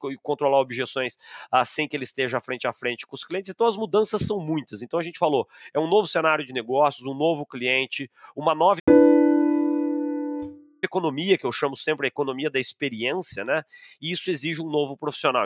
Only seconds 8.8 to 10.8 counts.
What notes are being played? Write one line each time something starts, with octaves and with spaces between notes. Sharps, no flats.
D4 E4 B4